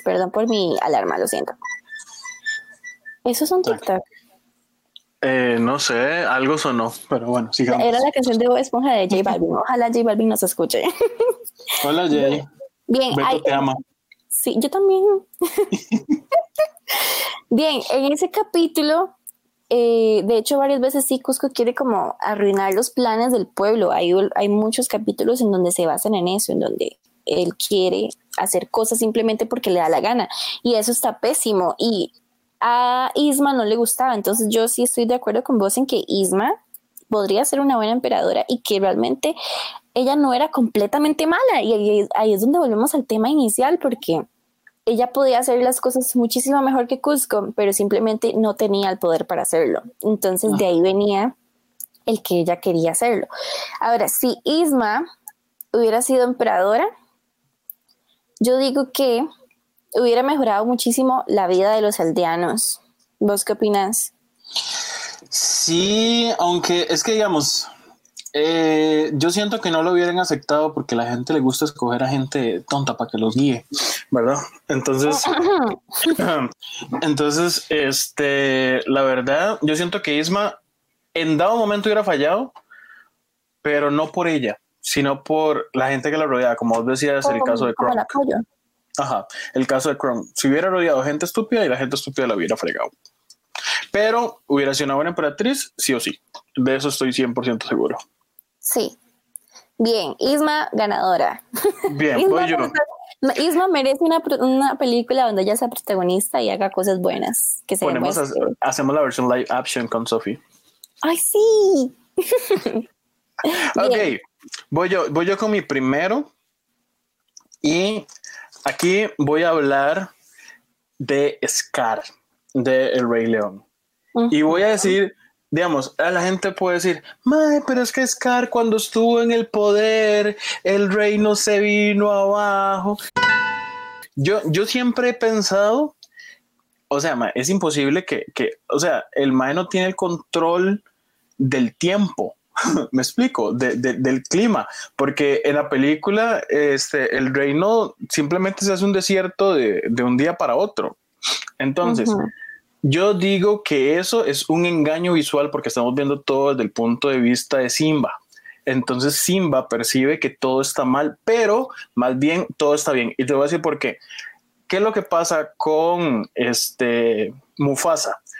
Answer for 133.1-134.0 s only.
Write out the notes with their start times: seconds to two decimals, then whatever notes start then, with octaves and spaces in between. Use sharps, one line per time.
133.16 B4
133.23 B5
133.29 A5